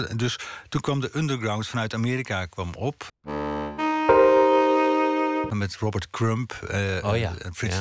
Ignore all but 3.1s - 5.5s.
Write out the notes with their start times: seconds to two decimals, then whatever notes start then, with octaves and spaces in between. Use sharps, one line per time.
3.27 D2
3.79 D#4
4.09 G4 A#4 C5